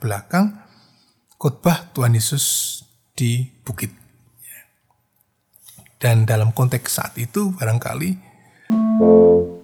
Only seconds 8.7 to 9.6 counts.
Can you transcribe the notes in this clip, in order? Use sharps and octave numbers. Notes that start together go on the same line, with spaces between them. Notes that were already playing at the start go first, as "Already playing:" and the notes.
Already playing: A3
F2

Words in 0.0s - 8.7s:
belakang khotbah Tuhan Yesus di bukit. Dan dalam konteks saat itu barangkali